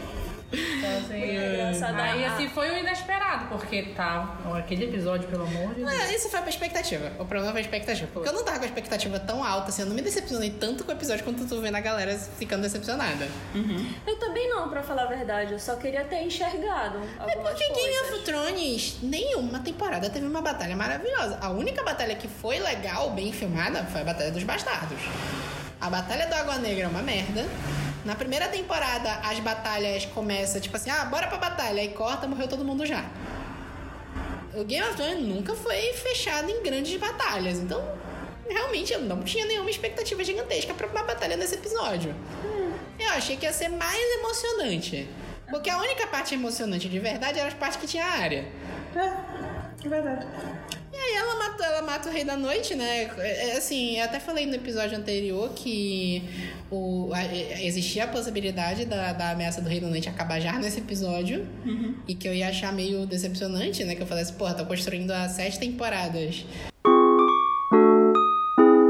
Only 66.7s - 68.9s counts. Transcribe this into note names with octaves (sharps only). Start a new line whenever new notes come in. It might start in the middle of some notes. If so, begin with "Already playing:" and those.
C4 F4 G#4 C#6
D6
C#6
A3 D4 F#4 A4
D#6
C4 E4 G#4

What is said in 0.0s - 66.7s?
Então, assim, Muito engraçado. Aí assim foi o inesperado, porque tá. Aquele episódio, pelo amor de Deus. É, isso foi pra expectativa. O problema foi a expectativa. Porque eu não tava com a expectativa tão alta, assim, eu não me decepcionei tanto com o episódio quanto eu tô vendo a galera ficando decepcionada. Eu também não, pra falar a verdade. Eu só queria ter enxergado É porque Game coisas. of Thrones, nenhuma temporada teve uma batalha maravilhosa. A única batalha que foi legal, bem filmada, foi a Batalha dos Bastardos. A Batalha do Água Negra é uma merda. Na primeira temporada, as batalhas começam tipo assim, ah, bora pra batalha. Aí corta, morreu todo mundo já. O Game of Thrones nunca foi fechado em grandes batalhas. Então, realmente, eu não tinha nenhuma expectativa gigantesca pra uma batalha nesse episódio. Eu achei que ia ser mais emocionante. Porque a única parte emocionante de verdade era as partes que tinha área. É, é verdade. E aí ela mata, ela mata o Rei da Noite, né? É, é, assim, eu até falei no episódio anterior que o, a- é, existia a possibilidade da, da ameaça do Rei da Noite acabar já nesse episódio. E que eu ia achar meio decepcionante, né? Que eu falei assim, porra, tô construindo há sete temporadas